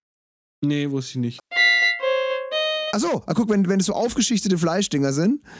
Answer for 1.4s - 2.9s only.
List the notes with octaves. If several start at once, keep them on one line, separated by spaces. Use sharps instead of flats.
F5 B6
C5 C#5
D#5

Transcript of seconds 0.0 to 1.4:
Nee, wusste ich nicht.